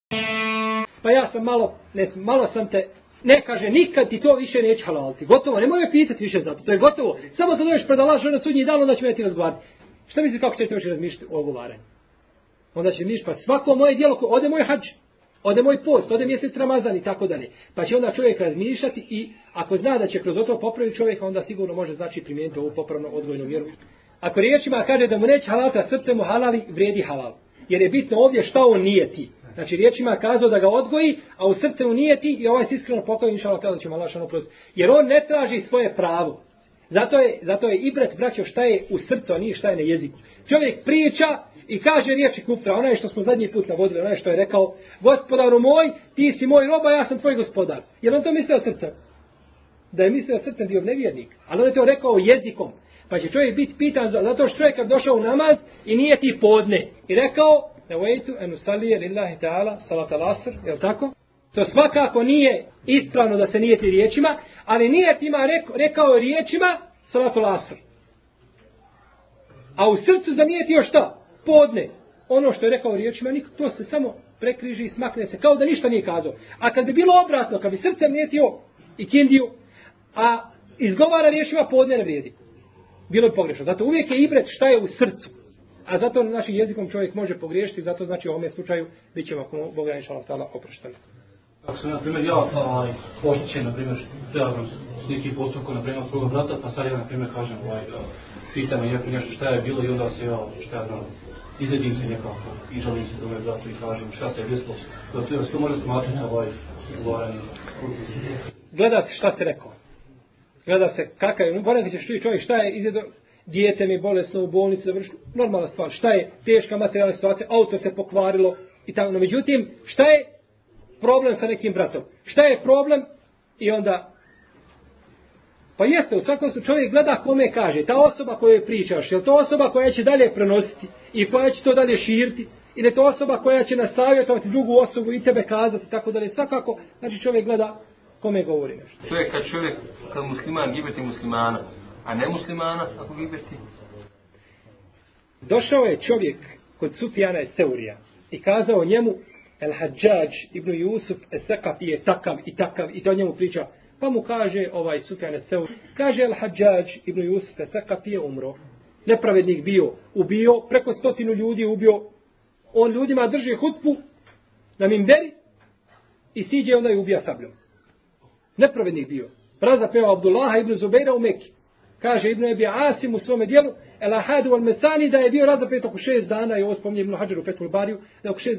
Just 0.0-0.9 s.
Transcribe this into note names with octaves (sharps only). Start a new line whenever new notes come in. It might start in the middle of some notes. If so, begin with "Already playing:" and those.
A3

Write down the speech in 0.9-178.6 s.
Pa ja sam malo, ne, malo sam te, ne kaže, nikad ti to više neće halaliti. Gotovo, nemoj me pitati više za to, to je gotovo. Samo da dođeš pred Allah na sudnji dan, onda će ja ti razgovarati. Šta misli kako ćete više razmišljati o ogovaranju? Onda će miš, pa svako moje dijelo, ode moj hađ, ode moj post, ode mjesec Ramazan i tako dalje. Pa će onda čovjek razmišljati i ako zna da će kroz to popraviti čovjeka, onda sigurno može znači primijeniti ovu popravnu odvojnu vjeru. Ako riječima kaže da mu neće halata srce mu halali, vredi halal. Jer je bitno ovdje šta on nije ti. Znači riječima kazao da ga odgoji, a u srce mu nije ti i ovaj se iskreno pokoji, inša Allah, da će Allah šanu prost. Jer on ne traži svoje pravo. Zato je, zato je i brat braćo šta je u srcu, a nije šta je na jeziku. Čovjek priča i kaže riječi kupra, onaj što smo zadnji put navodili, onaj što je rekao, gospodaru moj, ti si moj roba, ja sam tvoj gospodar. Jer on to mislio srcem? Da je mislio srcem bio nevjernik. Ali on je to rekao jezikom. Pa će čovjek biti pitan zato što čovjek kad došao u namaz i nije ti podne. I rekao, ne vejtu, enu lillahi ta'ala, salat al-asr, je tako? To svakako nije ispravno da se nijeti riječima, ali nije ima rekao, rekao riječima salat al-asr. A u srcu zanijetio šta? Podne. Ono što je rekao riječima, nikak, to se samo prekriži i smakne se, kao da ništa nije kazao. A kad bi bilo obratno, kad bi srcem nijetio i kindiju, a izgovara riječima, podne ne vrijedi bilo bi pogrešno. Zato uvijek je ibret šta je u srcu. A zato na našim jezikom čovjek može pogriješiti, zato znači u ovom slučaju bit ćemo ako Boga inša Allah tala oprošteni. Ako sam, na primjer, ja ovaj, poštićen, na primjer, trebam s neki postupku, na primjer, svoga brata, pa sad ja, na primjer, kažem, ovaj, pitam je nešto šta je bilo i onda se ja, šta ja znam, izredim se nekako i žalim se do mojeg brata i kažem šta se je desilo. Da to, to može smatrati ovaj izgovaranje. Gledati šta se rekao gleda se kakav je, moram ćeš čuti čovjek šta je izjedo, dijete mi bolesno u bolnici, završilo, normalna stvar, šta je? Teška materijalna situacija, auto se pokvarilo i tako, no međutim, šta je problem sa nekim bratom? Šta je problem? I onda, pa jeste, u svakom su čovjek gleda kome kaže, ta osoba koju pričaš, je to osoba koja će dalje prenositi i koja će to dalje širiti, ili je to osoba koja će nastaviti drugu osobu i tebe kazati, tako dalje, svakako, znači čovjek gleda kome govori nešto. To je kad čovjek, kad musliman gibeti muslimana, a ne muslimana ako gibeti. Došao je čovjek kod Sufjana Seurija i kazao njemu El Hadžađ ibn Jusuf Esekafi je takav i takav i to njemu priča. Pa mu kaže ovaj Sufjan Seuri, kaže El Hadžađ ibn Jusuf Esekafi je umro. Nepravednik bio, ubio, preko stotinu ljudi ubio. On ljudima drži hutbu na mimberi i siđe onda i ubija sabljom Nepravednik bio. Razapeo Abdullaha ibn Zubeira u Mekiju. Kaže Ibn Ebi Asim u svome dijelu, El Ahadu al Mesani da je bio razapet oko šest dana, i ovo spominje Ibn Hađaru u Fethul Bariju, da je oko šest